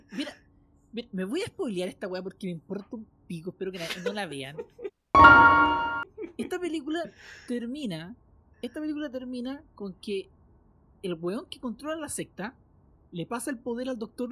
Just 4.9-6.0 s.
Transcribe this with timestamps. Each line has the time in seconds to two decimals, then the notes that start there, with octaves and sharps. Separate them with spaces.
5.15 C#6
5.19 A#5
5.24 F6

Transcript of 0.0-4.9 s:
mira, me voy a spoilear esta weá porque me importa un pico. Espero que no la vean.